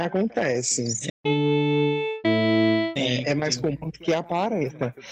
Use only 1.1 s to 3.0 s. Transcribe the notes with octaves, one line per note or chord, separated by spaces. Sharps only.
D3 A4
A2 E4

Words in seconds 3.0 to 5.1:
É, é mais comum do que aparenta.